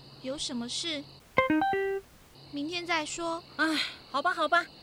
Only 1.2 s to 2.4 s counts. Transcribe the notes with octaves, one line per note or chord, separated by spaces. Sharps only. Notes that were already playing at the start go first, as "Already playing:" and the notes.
C5
D#4
G5
G4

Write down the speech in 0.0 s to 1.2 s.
有什么事